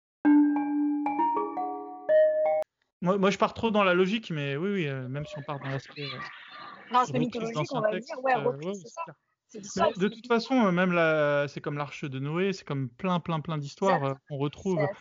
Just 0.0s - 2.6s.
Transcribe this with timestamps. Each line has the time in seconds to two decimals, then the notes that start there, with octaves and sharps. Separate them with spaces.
0.25 D4
0.56 G#5
1.06 G#5
1.19 E4
1.36 G#4
1.57 F#5
2.09 D#5
2.46 G5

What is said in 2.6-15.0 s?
Moi, moi, je pars trop dans la logique, mais oui, oui, euh, même si on part dans l'aspect euh, Non, c'est mythologique, on va dire. Ouais, euh, ouais, c'est ça. Mais de toute façon, même la, c'est comme l'arche de Noé, c'est comme plein, plein, plein d'histoires qu'on retrouve.